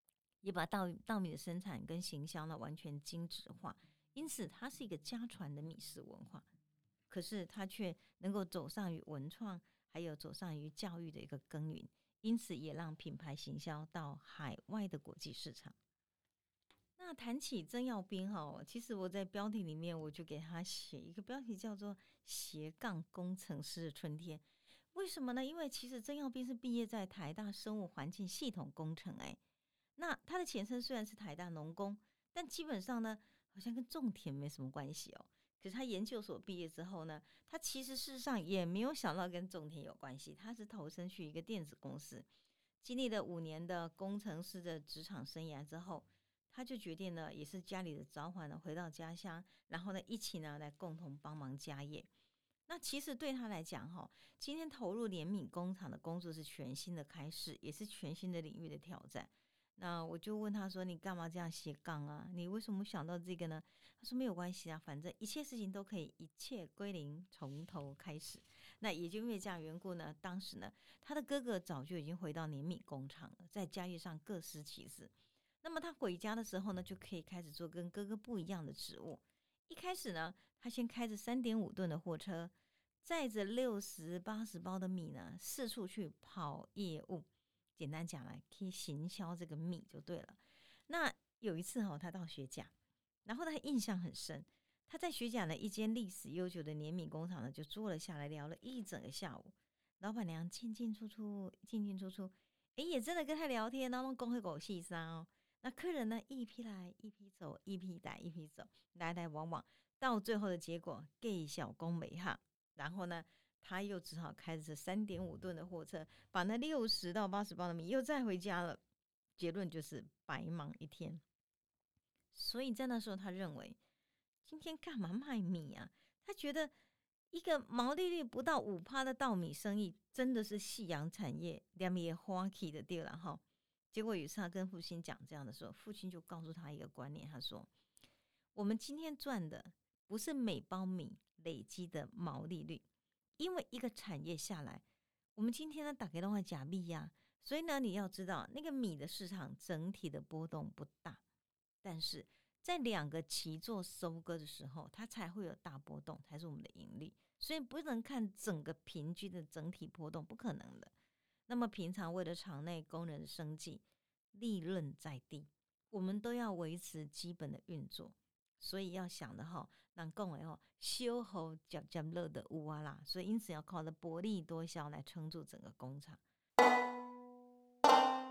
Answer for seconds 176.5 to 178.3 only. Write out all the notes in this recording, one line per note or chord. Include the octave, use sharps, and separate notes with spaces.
B3
D4
C4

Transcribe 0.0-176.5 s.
也把稻稻米的生产跟行销呢完全精致化，因此它是一个家传的米食文化。可是它却能够走上于文创，还有走上于教育的一个耕耘，因此也让品牌行销到海外的国际市场。那谈起曾耀斌哈，其实我在标题里面我就给他写一个标题叫做“斜杠工程师的春天”。为什么呢？因为其实曾耀斌是毕业在台大生物环境系统工程，哎，那他的前身虽然是台大农工，但基本上呢，好像跟种田没什么关系哦。可是他研究所毕业之后呢，他其实事实上也没有想到跟种田有关系，他是投身去一个电子公司，经历了五年的工程师的职场生涯之后，他就决定了，也是家里的召唤呢，回到家乡，然后呢，一起呢来共同帮忙家业。那其实对他来讲，哈，今天投入联米工厂的工作是全新的开始，也是全新的领域的挑战。那我就问他说：“你干嘛这样斜杠啊？你为什么想到这个呢？”他说：“没有关系啊，反正一切事情都可以一切归零，从头开始。”那也就因为这样缘故呢，当时呢，他的哥哥早就已经回到联米工厂了，在家业上各司其职。那么他回家的时候呢，就可以开始做跟哥哥不一样的职务。一开始呢，他先开着三点五吨的货车，载着六十八十包的米呢，四处去跑业务。简单讲来，可以行销这个米就对了。那有一次哈，他到学甲，然后他印象很深。他在学甲的一间历史悠久的碾米工厂呢，就坐了下来，聊了一整个下午。老板娘进进出出，进进出出，哎，也真的跟他聊天，然后公会狗细沙哦。那客人呢，一批来，一批走，一批来，一批走，来来往往，到最后的结果，给小工没哈。然后呢，他又只好开着三点五吨的货车，把那六十到八十包的米又载回家了。结论就是白忙一天。所以在那时候，他认为今天干嘛卖米啊？他觉得一个毛利率不到五趴的稻米生意，真的是夕阳产业两米花起的地了哈。结果有一次他跟父亲讲这样的时候，父亲就告诉他一个观念，他说：“我们今天赚的不是每包米累积的毛利率，因为一个产业下来，我们今天呢打开的话假币呀，所以呢你要知道那个米的市场整体的波动不大，但是在两个期做收割的时候，它才会有大波动，才是我们的盈利。所以不能看整个平均的整体波动，不可能的。那么平常为了厂内工人生计，利润在地，我们都要维持基本的运作。所以要想的哈，让工人哦修好较较热的屋啊啦。所以因此要靠着薄利多销来撑住整个工厂。